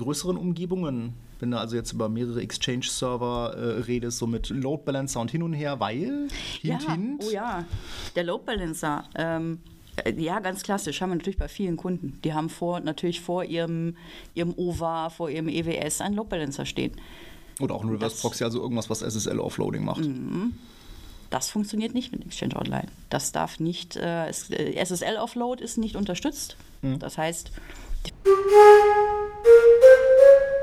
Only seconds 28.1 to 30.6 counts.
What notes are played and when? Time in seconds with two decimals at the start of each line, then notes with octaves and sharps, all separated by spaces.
28.26 G4
28.49 G#4
29.45 A#4
29.82 C5
30.18 C#5